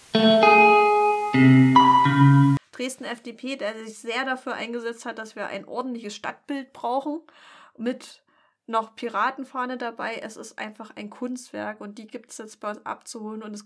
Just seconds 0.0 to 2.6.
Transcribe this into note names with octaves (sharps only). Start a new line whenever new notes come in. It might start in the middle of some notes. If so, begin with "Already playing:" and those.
A3
G#4
C3
B5
C#3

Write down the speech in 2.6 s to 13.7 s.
Dresden FDP, der sich sehr dafür eingesetzt hat, dass wir ein ordentliches Stadtbild brauchen, mit noch Piratenfahne dabei. Es ist einfach ein Kunstwerk und die gibt es jetzt bei uns abzuholen und es